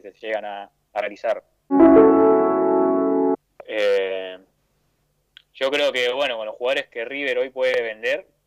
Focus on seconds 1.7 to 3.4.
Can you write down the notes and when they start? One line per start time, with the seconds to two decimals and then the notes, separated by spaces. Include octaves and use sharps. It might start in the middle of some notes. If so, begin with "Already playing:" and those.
Already playing: C#4 F#4
1.80 E4
1.96 A4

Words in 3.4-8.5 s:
Eh, yo creo que, bueno, con los jugadores que River hoy puede vender,